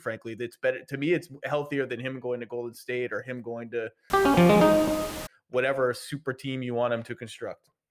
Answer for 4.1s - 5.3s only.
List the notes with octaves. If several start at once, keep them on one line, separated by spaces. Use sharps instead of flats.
G4
C#4
F3
G#3
D#4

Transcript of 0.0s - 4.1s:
Frankly, that's better to me. It's healthier than him going to Golden State or him going to